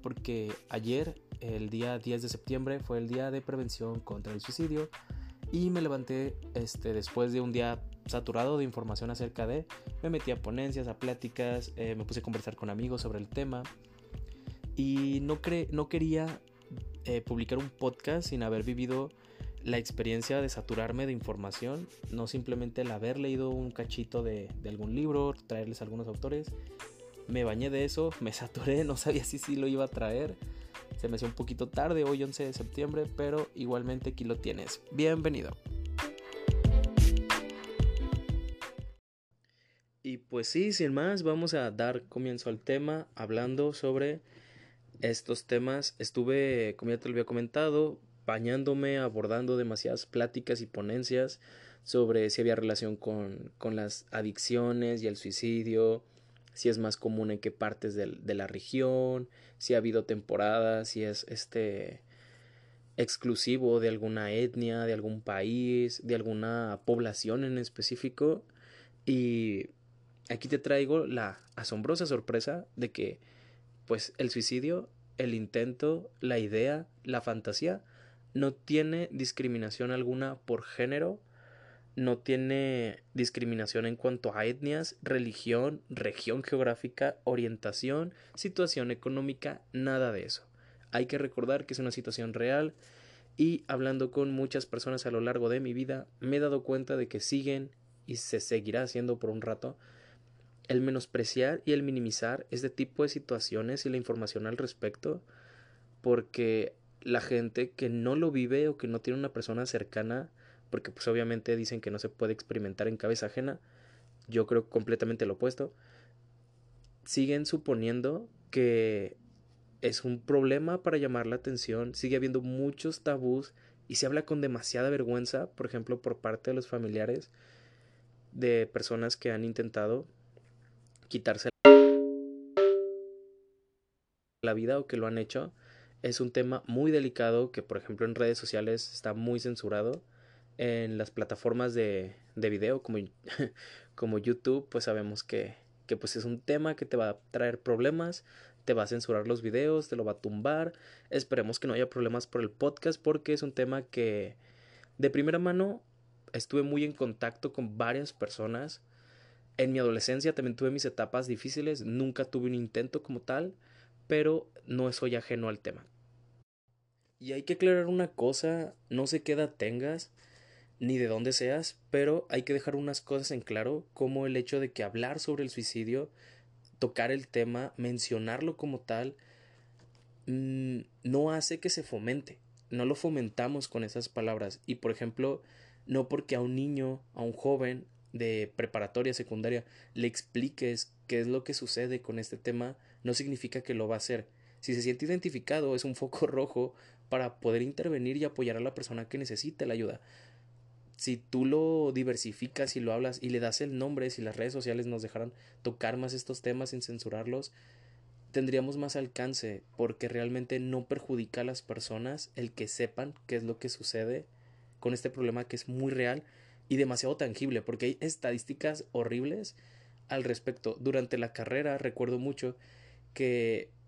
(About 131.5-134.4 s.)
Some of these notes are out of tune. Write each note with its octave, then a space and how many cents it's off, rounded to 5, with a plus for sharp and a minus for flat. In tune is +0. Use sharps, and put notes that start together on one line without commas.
C#4 +0 G#4 +0 D5 +0
G4 +0 D5 +0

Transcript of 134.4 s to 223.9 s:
la vida o que lo han hecho. Es un tema muy delicado que, por ejemplo, en redes sociales está muy censurado. En las plataformas de, de video como, como YouTube, pues sabemos que, que pues es un tema que te va a traer problemas, te va a censurar los videos, te lo va a tumbar. Esperemos que no haya problemas por el podcast porque es un tema que de primera mano estuve muy en contacto con varias personas. En mi adolescencia también tuve mis etapas difíciles, nunca tuve un intento como tal, pero no soy ajeno al tema. Y hay que aclarar una cosa, no sé qué edad tengas, ni de dónde seas, pero hay que dejar unas cosas en claro, como el hecho de que hablar sobre el suicidio, tocar el tema, mencionarlo como tal, mm, no hace que se fomente, no lo fomentamos con esas palabras. Y por ejemplo, no porque a un niño, a un joven de preparatoria, secundaria, le expliques qué es lo que sucede con este tema, no significa que lo va a hacer. Si se siente identificado, es un foco rojo para poder intervenir y apoyar a la persona que necesita la ayuda. Si tú lo diversificas y lo hablas y le das el nombre, si las redes sociales nos dejaran tocar más estos temas sin censurarlos, tendríamos más alcance porque realmente no perjudica a las personas el que sepan qué es lo que sucede con este problema que es muy real y demasiado tangible porque hay estadísticas horribles al respecto. Durante la carrera recuerdo mucho que